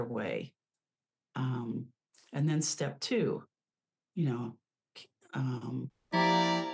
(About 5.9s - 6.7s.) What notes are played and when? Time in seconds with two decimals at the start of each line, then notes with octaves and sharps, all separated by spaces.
6.13 F3 A#3 E4 G4 D5 A#5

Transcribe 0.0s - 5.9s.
way. Um, and then step two, you know, um,